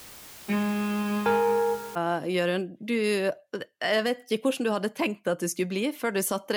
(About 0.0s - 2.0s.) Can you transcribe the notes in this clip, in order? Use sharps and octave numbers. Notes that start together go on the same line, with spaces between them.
G#3
A#4 G#5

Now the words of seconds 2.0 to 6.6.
Jørund. Du, jeg vet ikke hvordan du hadde tenkt at det skulle bli før du satte